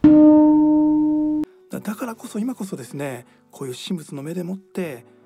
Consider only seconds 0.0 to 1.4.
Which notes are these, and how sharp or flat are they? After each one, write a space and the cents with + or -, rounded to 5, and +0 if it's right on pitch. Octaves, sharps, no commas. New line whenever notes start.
D#4 -40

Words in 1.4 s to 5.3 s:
うん、だからこそ今こそですねこういう神仏の目でもって